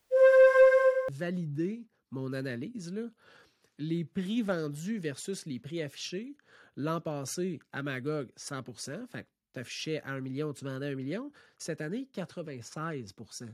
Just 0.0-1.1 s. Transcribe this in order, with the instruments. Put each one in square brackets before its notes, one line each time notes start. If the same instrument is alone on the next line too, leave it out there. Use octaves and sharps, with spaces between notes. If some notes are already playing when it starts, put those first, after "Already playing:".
[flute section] C5